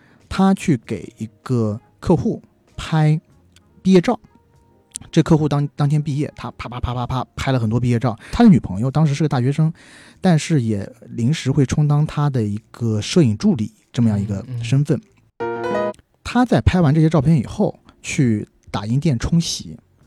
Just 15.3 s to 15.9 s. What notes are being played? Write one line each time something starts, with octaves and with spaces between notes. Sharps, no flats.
A#2 A#4
A#2
B4
G#3 D#5